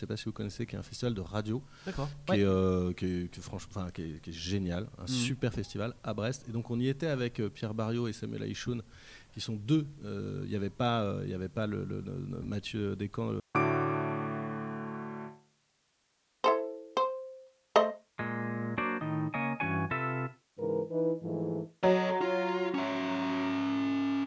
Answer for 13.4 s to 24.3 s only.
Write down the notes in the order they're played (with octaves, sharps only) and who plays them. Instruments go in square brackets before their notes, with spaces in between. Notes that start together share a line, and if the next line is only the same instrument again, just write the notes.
[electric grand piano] A2 D3 A3 F#4 D6 D7
[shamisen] E4 A4 C5
C5
A3 C5 D#5
[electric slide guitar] A#2 G#3
F#3 A#3 D4 F#4 C5 D5
A2 D#3 D#4
C#3 A#3 C#5 D#5 G#5
G2 E3 C#4 F#4 C#5 G#5
C3 F4 A4 B4 E5
[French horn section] G#2 C#3 E3 A#4 B4
E3 D#4 E4 B4
G#2 E3 F3 G#3 A3
[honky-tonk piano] F#3 [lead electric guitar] A4 D#5
[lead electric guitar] F4
C#4 E5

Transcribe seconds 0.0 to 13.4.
Je sais pas si vous connaissez, qui est un festival de radio, D'accord. qui, Ouais. est, euh, qui, est, qui est franchement, enfin, qui, est, qui est génial, un Mhm. super festival à Brest. Et donc on y était avec euh, Pierre Barriot et Samuel Aïchoun, qui sont deux. euh, Il n'y avait pas, euh, il y avait pas le, le- le- Mathieu Descamps,